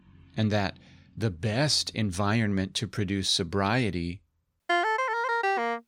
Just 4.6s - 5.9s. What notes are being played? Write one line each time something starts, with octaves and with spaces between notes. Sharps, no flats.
F4
A4
C5
A4
A#4
C5
A#4
G4
A#3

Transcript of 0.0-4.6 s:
and that the best environment to produce sobriety